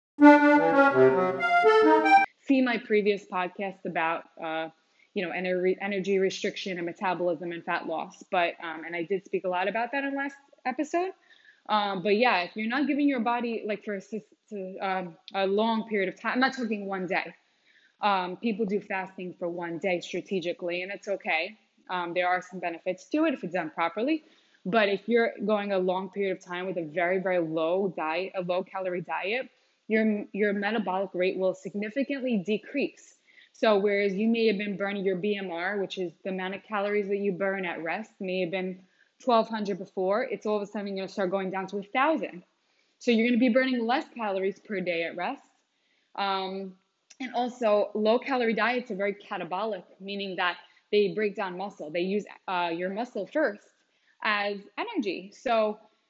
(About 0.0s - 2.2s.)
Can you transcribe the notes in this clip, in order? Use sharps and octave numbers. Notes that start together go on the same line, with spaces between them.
D4
D4
E3
C#4
C3
F#3
F5
A4
D#4
G5